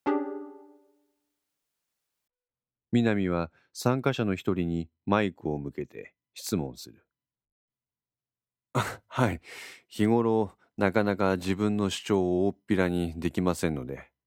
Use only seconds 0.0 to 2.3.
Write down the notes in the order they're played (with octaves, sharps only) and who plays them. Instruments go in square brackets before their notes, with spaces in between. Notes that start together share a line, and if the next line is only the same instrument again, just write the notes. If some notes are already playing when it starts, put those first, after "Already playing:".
[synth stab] C#4 D4 G4 G#4